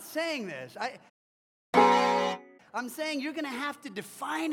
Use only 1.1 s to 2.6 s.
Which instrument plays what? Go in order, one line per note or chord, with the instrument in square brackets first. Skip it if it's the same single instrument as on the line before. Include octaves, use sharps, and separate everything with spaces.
[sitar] F#2 [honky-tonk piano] B3 G#4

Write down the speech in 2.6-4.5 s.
I'm saying you're going to have to define